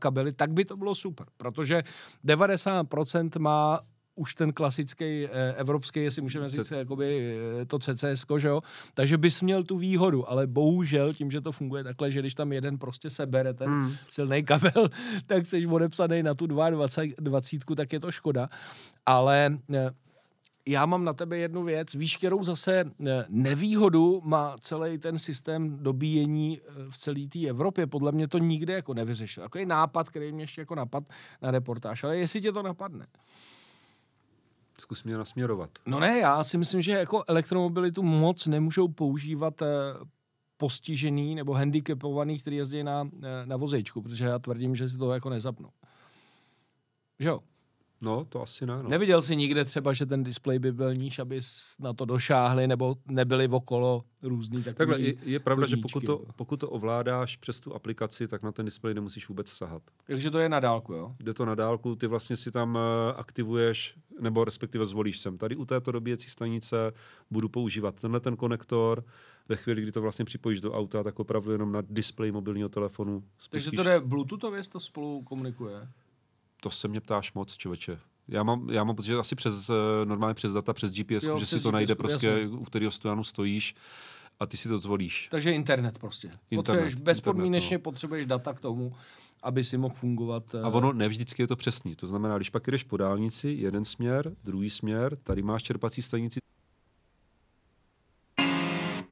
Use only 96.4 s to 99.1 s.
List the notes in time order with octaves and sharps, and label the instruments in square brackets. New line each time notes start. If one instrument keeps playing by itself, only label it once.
[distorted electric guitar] F#2 G#3 [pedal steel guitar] E3 F3 F4 [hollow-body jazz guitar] C#4 B5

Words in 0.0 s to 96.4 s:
kabely, tak by to bylo super, protože 90% má už ten klasický eh, evropský, jestli můžeme říct, C- jakoby eh, to CCS, že jo? Takže bys měl tu výhodu, ale bohužel tím, že to funguje takhle, že když tam jeden prostě sebere ten Hmm. silný kabel, tak jsi odepsaný na tu 22, tak je to škoda. Ale eh, já mám na tebe jednu věc, víš, kterou zase nevýhodu má celý ten systém dobíjení v celé té Evropě. Podle mě to nikde jako nevyřešil. Jako je nápad, který mě ještě jako napad na reportáž, ale jestli tě to napadne. Zkus mě nasměrovat. No ne, já si myslím, že jako elektromobilitu moc nemůžou používat eh, postižený nebo handicapovaný, který jezdí na, eh, na vozejčku, protože já tvrdím, že si to jako nezapnou. Že jo? No, to asi ne. No. Neviděl jsi nikde třeba, že ten displej by byl níž, aby na to došáhli, nebo nebyli okolo různý takový Takhle, je, je pravda, že pokud to, jo. pokud to ovládáš přes tu aplikaci, tak na ten displej nemusíš vůbec sahat. Takže to je na dálku, jo? Jde to na dálku, ty vlastně si tam eh, aktivuješ, nebo respektive zvolíš sem. Tady u této dobíjecí stanice budu používat tenhle ten konektor. Ve chvíli, kdy to vlastně připojíš do auta, tak opravdu jenom na displej mobilního telefonu Takže spustíš. to jde Bluetoothově, to spolu komunikuje. To se mě ptáš moc, člověče. Já mám, já mám pocit, že asi přes, eh, normálně přes data, přes GPS, Jo, že přes si to najde GPS, prostě, jasně. u kterého stojanu stojíš a ty si to zvolíš. Takže internet prostě. potřebuješ, internet, bezpodmínečně no. potřebuješ data k tomu, aby si mohl fungovat. A ono ne vždycky je to přesný. To znamená, když pak jdeš po dálnici, jeden směr, druhý směr, tady máš čerpací stanici